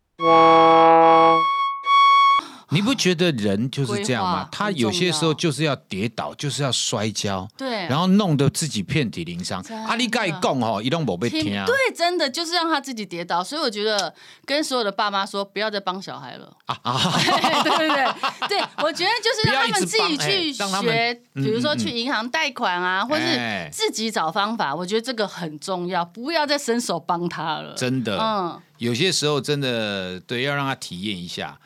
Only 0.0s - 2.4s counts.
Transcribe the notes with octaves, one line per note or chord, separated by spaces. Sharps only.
E3 C#6
C#6
C#6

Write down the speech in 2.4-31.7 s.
你不觉得人就是这样吗？他有些时候就是要跌倒，就是要摔跤，对，然后弄得自己遍体鳞伤。阿里盖的讲哦，一动没被听啊。对，真的就是让他自己跌倒，所以我觉得跟所有的爸妈说，不要再帮小孩了。啊啊！对对对对，我觉得就是让他们自己去学，嗯比如说嗯去银行贷款啊，或哎是自己找方法。我觉得这个很重要，不要再伸手帮他了。真的，嗯，有些时候真的对，要让他体验一下。